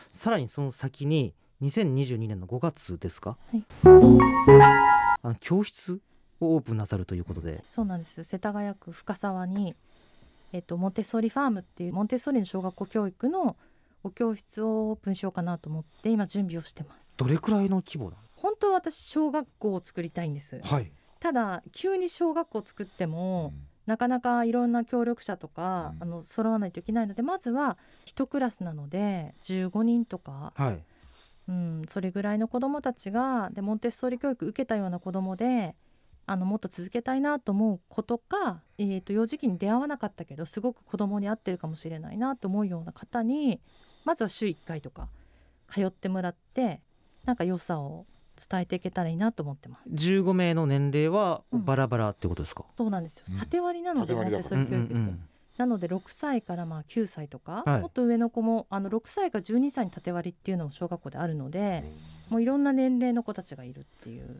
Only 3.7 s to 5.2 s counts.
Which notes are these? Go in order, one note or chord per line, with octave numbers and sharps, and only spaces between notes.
D#2 F#4
A#1 A#3 C4
A#5 C#6
C#2 C#3 G#4 B5
G#5 A#5 B5 F6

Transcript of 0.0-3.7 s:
さらにその先に2022年の5月ですか、はい。